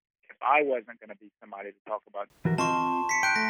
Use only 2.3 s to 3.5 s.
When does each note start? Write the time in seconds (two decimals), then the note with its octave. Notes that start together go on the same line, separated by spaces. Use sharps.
2.45 E3 F#4 A#4
2.58 C4 F4 D#5 A5 C6 C#6
3.09 B6 C#7
3.23 G5 F#6 D7
3.36 A3 A#6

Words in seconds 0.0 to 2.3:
if I wasn't going to be somebody to talk about